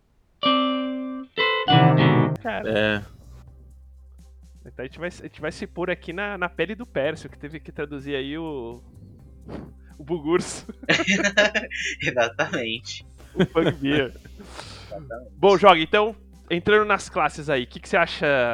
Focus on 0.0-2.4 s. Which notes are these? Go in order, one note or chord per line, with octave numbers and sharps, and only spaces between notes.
C4 D5
A4 B4 C5
C3 D#3 E3 D4 F#5
G#2 B2 D3